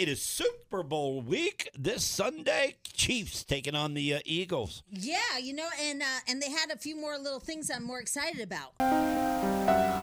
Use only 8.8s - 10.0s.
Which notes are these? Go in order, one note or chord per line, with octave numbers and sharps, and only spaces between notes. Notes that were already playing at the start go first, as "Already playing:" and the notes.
Already playing: C4 F5 G5
D#4
C4
G3
F#2 E5 F#5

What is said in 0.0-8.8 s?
It is Super Bowl week this Sunday. Chiefs taking on the uh, Eagles. Yeah, you know, and uh, and they had a few more little things I'm more excited about.